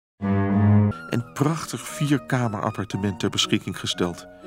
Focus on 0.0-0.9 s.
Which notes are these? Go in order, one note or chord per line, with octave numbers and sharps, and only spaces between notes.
G2
G#2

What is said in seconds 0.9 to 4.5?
een prachtig vierkamerappartement ter beschikking gesteld.